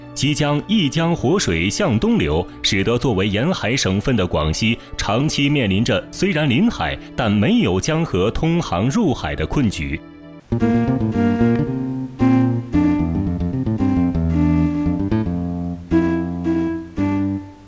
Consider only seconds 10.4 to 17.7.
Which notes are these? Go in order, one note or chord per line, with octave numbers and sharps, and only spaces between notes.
A#2
A2 A#3
A#2
C3
A2
G2 A#3
A#2
D3
C3
A#2 C4
F2 D4
E2
G2
F2
F2
C3
A2
G2 C4
F2
E2
D4
F2
G2
A2
F2
F2 E4
E4
G2 D4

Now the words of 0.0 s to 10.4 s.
西江一江活水向东流，使得作为沿海省份的广西长期面临着虽然临海但没有江河通航入海的困局。